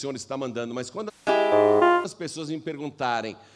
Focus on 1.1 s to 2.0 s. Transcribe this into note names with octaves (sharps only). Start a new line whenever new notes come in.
G#3 E4 G4
G#2
F4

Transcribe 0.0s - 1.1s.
Senhor está mandando, mas quando